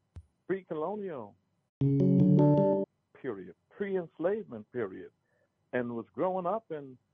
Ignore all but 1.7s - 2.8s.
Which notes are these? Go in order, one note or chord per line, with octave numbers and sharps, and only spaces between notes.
C#3
F#3
D3
D4
G3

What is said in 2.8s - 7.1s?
period, pre-enslavement period, and was growing up in